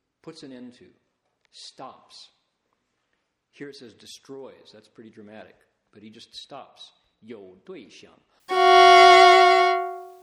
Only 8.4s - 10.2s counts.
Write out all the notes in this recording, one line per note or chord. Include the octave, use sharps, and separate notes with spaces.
F#4 F5